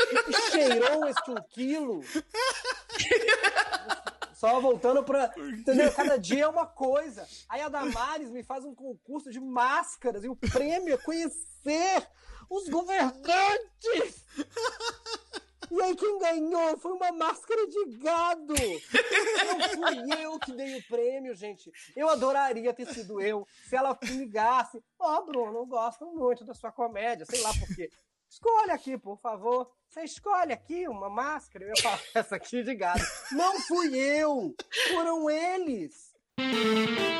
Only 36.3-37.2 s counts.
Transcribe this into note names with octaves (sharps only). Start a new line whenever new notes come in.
C4
A#3 A4
A3
A3
A#3
E4 G4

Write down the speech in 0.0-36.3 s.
Que cheirou este 1 quilo? Só voltando pra. Entendeu? Cada dia é uma coisa. Aí a Damares me faz um concurso de máscaras e o prêmio é conhecer os governantes! E aí quem ganhou foi uma máscara de gado. Não fui eu que dei o prêmio, gente. Eu adoraria ter sido eu se ela me ligasse. Ó, oh, Bruno, eu gosto muito da sua comédia, sei lá por quê. Escolha aqui, por favor. Você escolhe aqui uma máscara. Eu ia falar essa aqui de gado. Não fui eu. Foram eles.